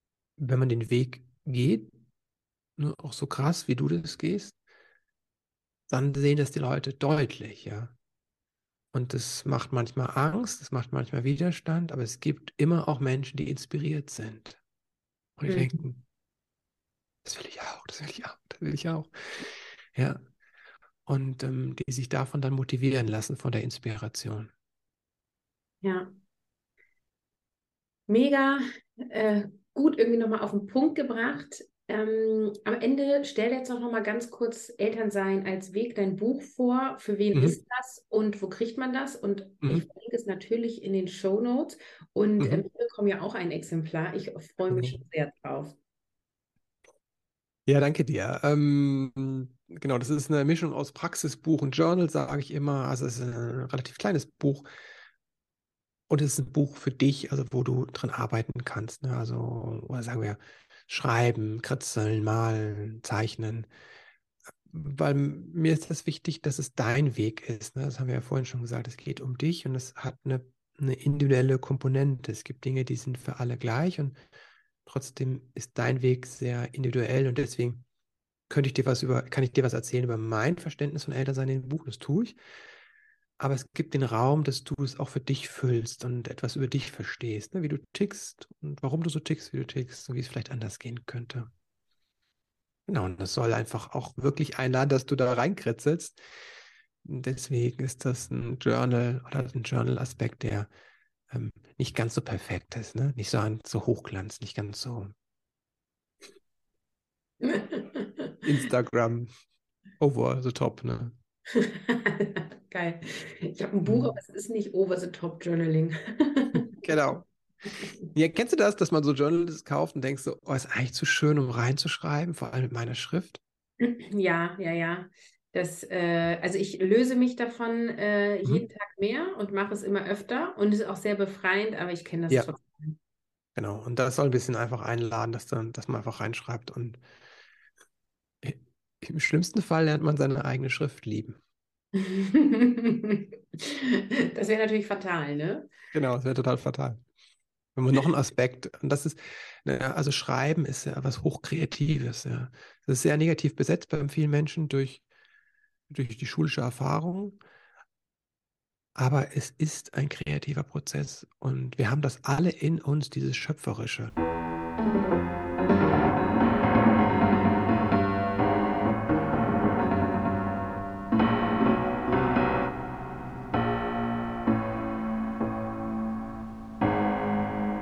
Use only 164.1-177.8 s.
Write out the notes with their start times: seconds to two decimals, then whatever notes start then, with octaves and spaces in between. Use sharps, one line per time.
164.17 E2 E3
164.78 A3
164.86 G#3
164.95 G3
165.03 F#3
165.11 F2 F3
165.58 F#2 F#3
165.69 G2 G3
165.81 D#2 D#3
165.93 D2 D3
166.05 G#1 G#2
166.17 F#2
166.34 A2
166.40 A#1 A#2
166.62 G#1 G#2
166.75 A1 A2
166.86 A1 A2
166.98 G#1 G#2
167.10 F#2
167.21 G2
167.33 G2
167.45 G2
167.69 A2
167.81 G#2
167.92 G2
168.39 G#1 G#2
168.85 A1 A2
169.09 D#2 D#3
169.32 A#1 A#2
169.48 G2
169.63 G#1 G#2
169.79 F#2
169.91 G2
170.02 G2
170.14 G2
170.25 G2
171.12 A2
171.19 A#1 A#2
171.60 C3
171.66 B1 B2
172.08 B2
172.13 C2 C3
172.36 B1 B2
173.53 A#1 A#2
174.47 A1 A2
175.40 A1 A2
176.81 G#1 G#2